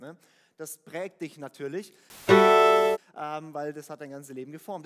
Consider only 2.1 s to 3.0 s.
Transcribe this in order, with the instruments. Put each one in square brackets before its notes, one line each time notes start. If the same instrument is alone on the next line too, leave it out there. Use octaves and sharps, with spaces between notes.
[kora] G3 F#4 D5 [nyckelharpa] A4 E5